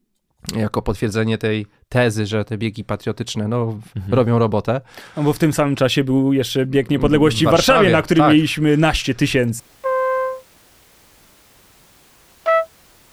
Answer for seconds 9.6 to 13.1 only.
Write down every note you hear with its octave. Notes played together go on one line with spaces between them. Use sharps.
C5
E5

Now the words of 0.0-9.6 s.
jako potwierdzenie tej tezy, że te biegi patriotyczne no, mhm. robią robotę. No bo w tym samym czasie był jeszcze bieg niepodległości w Warszawie, Warszawie na którym tak. mieliśmy naście tysięcy.